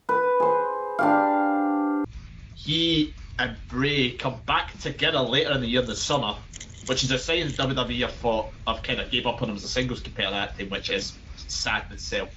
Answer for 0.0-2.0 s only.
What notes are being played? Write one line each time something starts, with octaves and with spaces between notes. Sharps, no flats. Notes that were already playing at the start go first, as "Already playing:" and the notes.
B4
G#4 C5
D4 G4 F5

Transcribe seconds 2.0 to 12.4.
he and Bray come back together later in the year the summer, which is a sign that WWE have thought have kind of gave up on him as a singles competitor that time, which is sad in itself.